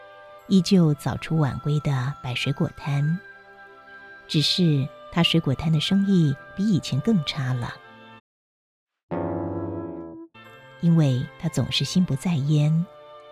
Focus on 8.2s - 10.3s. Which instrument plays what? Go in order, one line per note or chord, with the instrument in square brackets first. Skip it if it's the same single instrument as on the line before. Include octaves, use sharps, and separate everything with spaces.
[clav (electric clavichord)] E2 [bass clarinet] G2 [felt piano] F3 C#4 [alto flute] E4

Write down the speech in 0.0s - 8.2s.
依旧早出晚归的摆水果摊。只是他水果摊的生意比以前更差了，